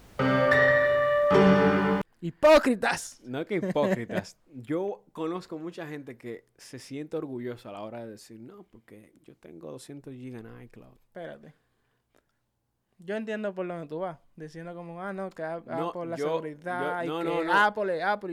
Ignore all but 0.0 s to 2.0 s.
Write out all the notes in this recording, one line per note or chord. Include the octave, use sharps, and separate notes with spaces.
C3 D5
A6 A#6
F#2 D3 G3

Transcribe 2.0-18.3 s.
¡Hipócritas! no que hipócritas. yo conozco mucha gente que se siente orgullosa a la hora de decir, no, porque yo tengo 200 GB en iCloud. Espérate. Yo entiendo por dónde tú vas. Diciendo como, ah, no, que No, Apple la yo- seguridad yo- no, y que no. Apple es Apple.